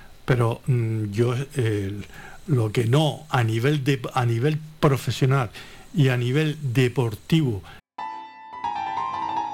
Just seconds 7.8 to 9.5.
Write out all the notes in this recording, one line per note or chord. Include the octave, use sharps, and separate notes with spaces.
A5 B5
B5
G#5 A#5
G5 A5
A5 B5
A#5 C6
A5 B5
A#5
A5
G#5 A#5